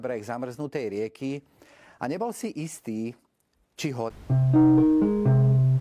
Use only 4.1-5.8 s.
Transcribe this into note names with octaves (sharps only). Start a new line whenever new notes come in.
C3
D#4
A#4
G#3
C3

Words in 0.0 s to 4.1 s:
breh zamrznutej rieky a nebol si istý, či ho